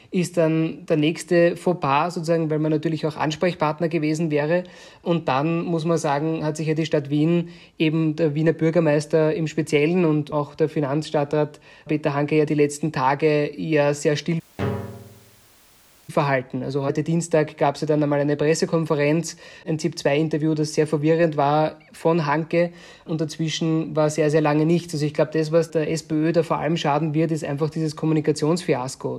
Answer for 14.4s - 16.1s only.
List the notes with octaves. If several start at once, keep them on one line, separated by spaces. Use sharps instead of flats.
G2 A#2 C#3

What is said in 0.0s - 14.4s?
ist dann der nächste Fauxpas sozusagen, weil man natürlich auch Ansprechpartner gewesen wäre. Und dann muss man sagen, hat sich ja die Stadt Wien, eben der Wiener Bürgermeister im Speziellen und auch der Finanzstadtrat Peter Hanke ja die letzten Tage ja sehr still